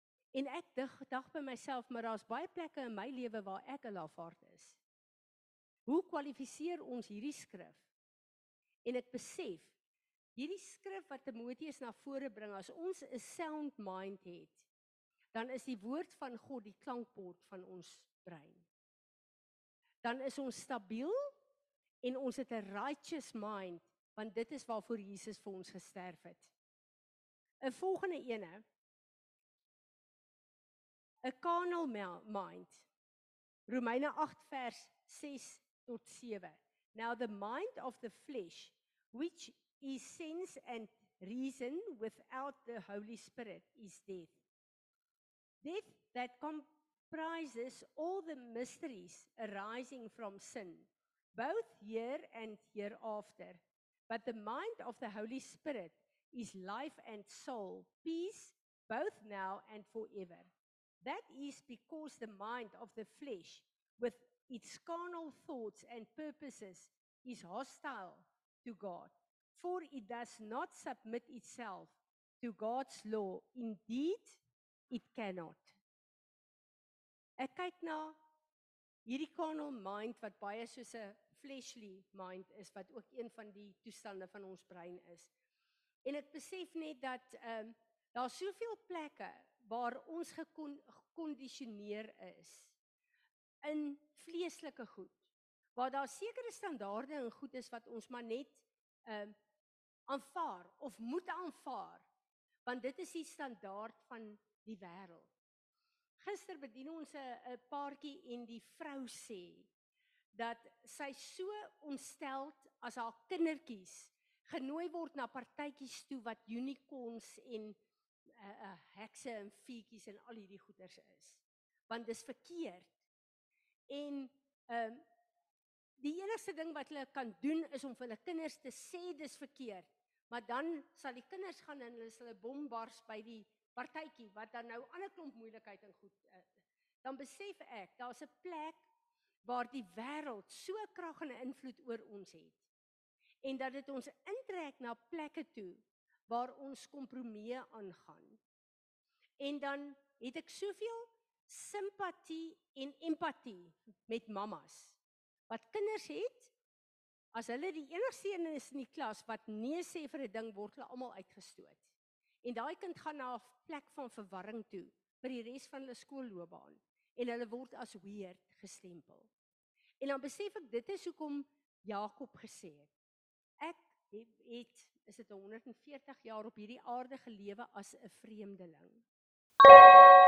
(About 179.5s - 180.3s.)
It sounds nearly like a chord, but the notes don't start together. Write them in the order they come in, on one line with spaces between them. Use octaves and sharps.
C#6 C#5 F#5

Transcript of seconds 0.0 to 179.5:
En ek dink dag by myself, maar daar's baie plekke in my lewe waar ek 'n lafaard is. Hoe kwalifiseer ons hierdie skrif? En ek besef hierdie skrif wat Timoteus na vore bring as ons 'n sound mind het, dan is die woord van God die klankbord van ons brein. Dan is ons stabiel en ons het 'n righteous mind want dit is waarvoor Jesus vir ons gesterf het. 'n Volgende ene 'n carnal mind. Romeine 8 vers 6 tot 7. Now the mind of the flesh which is sense and reason without the holy spirit is death. Death that comprises all the mysteries arising from sin both here and hereafter. But the mind of the holy spirit is life and soul, peace both now and forever. That is because the mind of the flesh with its carnal thoughts and purposes is hostile to God, for it does not submit itself to God's law. Indeed, it cannot. Ek kyk na hierdie carnal mind wat baie soos 'n fleshly mind is wat ook een van die toestande van ons brein is. En ek besef net dat ehm um, daar's soveel plekke waar ons gekondisioneer is in vleeslike goed. Waar daar sekere standaarde en goed is wat ons maar net ehm um, aanvaar of moet aanvaar want dit is die standaard van die wêreld. Gister bedien ons 'n paartjie en die vrou sê dat sy so ontsteld as haar kindertjies genooi word na partytjies toe wat unicorns en uh, uh hekse en feetjies en al hierdie goeters is. Want dis verkeerd. En ehm um, die enigste ding wat hulle kan doen is om vir hulle kinders te sê dis verkeerd. Maar dan sal die kinders gaan en hulle sal 'n bombars by die partytjie wat dan nou ander klomp moeilikheid en goed uh, dan besef ek daar's 'n plek waar die wêreld so krag en invloed oor ons het en dat dit ons intrek na plekke toe waar ons kompromieë aangaan. En dan het ek soveel simpatie en empatie met mammas wat kinders het as hulle die enigste een is in die klas wat nee sê vir 'n ding word hulle almal uitgestoot. En daai kind gaan na 'n plek van verwarring toe vir die res van hulle skoolloopbaan en hulle word as weird gestempel. En dan besef ek dit is hoekom Jakob gesê het ek het, het is dit 140 jaar op hierdie aarde gelewe as 'n vreemdeling.